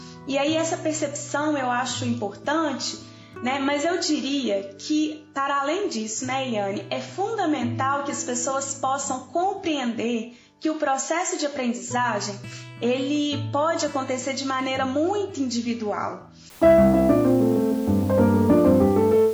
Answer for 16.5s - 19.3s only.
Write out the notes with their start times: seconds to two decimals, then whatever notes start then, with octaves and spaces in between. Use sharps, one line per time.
16.61 C2 E4 E5
16.78 C2
16.93 C4 E4 E5
17.09 A#2 D4 D5
17.24 A#2 C4 C5
17.40 A3
17.56 A3
17.71 A3
17.87 G2
18.03 G2
18.10 C5
18.18 G2 A#3 A#4
18.34 A3
18.49 F3 D4 D5
18.65 G2 C4 C5
18.80 G2 G4
18.96 A3 A4
19.11 A4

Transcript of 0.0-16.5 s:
E aí essa percepção eu acho importante né? Mas eu diria que, para além disso, né, Iane, é fundamental que as pessoas possam compreender que o processo de aprendizagem ele pode acontecer de maneira muito individual.